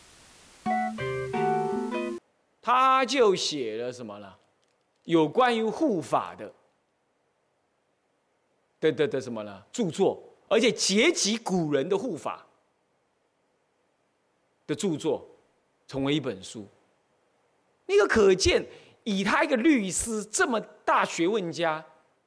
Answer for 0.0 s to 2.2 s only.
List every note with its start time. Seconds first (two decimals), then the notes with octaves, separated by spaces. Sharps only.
0.66 A3 F#4 E5
0.98 D#1 C3 G4 C5 D5
1.33 D#3 A3 A#3 F#4 G4 A4 A#4
1.72 A3 B3
1.91 F4 B4 D#5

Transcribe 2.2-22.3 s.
他就写了什么呢？有关于护法的的的的什么呢？著作，而且结集古人的护法的著作，成为一本书。那个可见。以他一个律师这么大学问家，